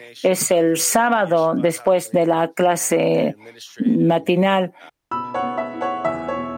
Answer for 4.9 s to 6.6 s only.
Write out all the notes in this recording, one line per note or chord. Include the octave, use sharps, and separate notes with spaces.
B2 B5 E6
C#5 F#5
B3
E5
E4
C#5 F#5
E2 E5
C#5
B2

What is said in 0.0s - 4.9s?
es el sábado después de la clase matinal.